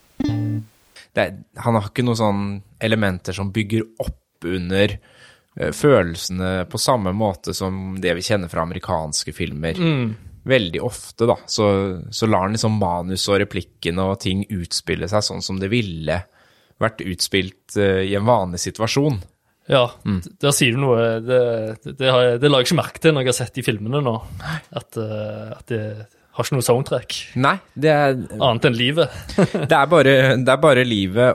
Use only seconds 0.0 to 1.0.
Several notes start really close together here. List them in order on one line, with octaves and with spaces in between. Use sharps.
C4 D4 A2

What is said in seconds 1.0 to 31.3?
er, han har ikke noen sånne elementer som bygger opp under eh, følelsene på samme måte som det vi kjenner fra amerikanske filmer. Veldig ofte, da, så, så lar han liksom manus og replikkene og ting utspille seg sånn som det ville vært utspilt uh, i en vanlig situasjon. Ja, der sier du noe. Det, det, det, har, det la jeg ikke merke til når jeg har sett de filmene nå. At, uh, at det har ikke noe soundtrack Nei, det er, annet enn livet. det er, bare, det er bare livet,